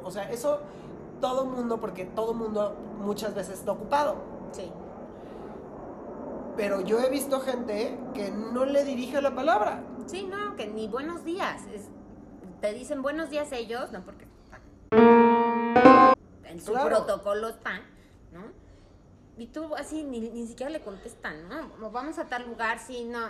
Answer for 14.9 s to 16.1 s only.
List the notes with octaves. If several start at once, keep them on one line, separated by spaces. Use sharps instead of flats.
A3
A#3
B3
C4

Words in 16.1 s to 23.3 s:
en su Claro. protocolo están, ¿no? Y tú así ni, ni siquiera le contestan, ¿no? Vamos a tal lugar, sí, no.